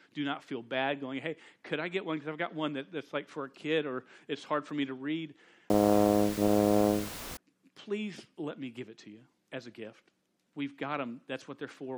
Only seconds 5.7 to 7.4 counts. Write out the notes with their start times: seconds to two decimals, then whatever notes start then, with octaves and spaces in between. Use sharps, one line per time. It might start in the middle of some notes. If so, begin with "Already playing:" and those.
Already playing: G#2
6.38 G#2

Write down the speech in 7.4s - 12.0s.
Please let me give it to you as a gift. We've got them. That's what they're for.